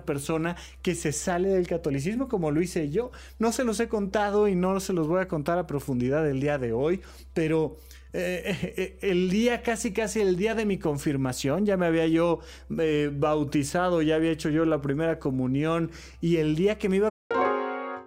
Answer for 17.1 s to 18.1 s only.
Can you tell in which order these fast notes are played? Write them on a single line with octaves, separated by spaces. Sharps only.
A#4 C4 F#4 C#5 G#4